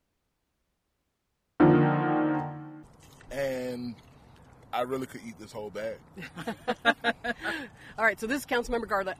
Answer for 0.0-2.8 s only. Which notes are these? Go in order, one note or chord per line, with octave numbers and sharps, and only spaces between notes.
D3 D#3 F3 A#3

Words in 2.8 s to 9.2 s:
and I really could eat this whole bag. All right, so this is Councilmember Garlid.